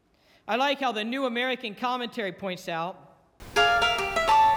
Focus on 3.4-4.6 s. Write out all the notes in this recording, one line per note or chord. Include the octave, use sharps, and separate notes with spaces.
G#4 A#4 D5 F5
A#4 E5 F5
G4
E5
C#5 A5 B5 D6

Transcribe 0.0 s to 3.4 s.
I like how the New American Commentary points out.